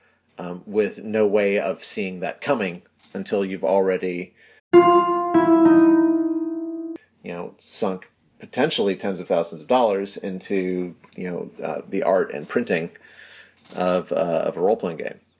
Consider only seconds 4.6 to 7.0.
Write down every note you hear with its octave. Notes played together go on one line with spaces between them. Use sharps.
F4
E4
D#4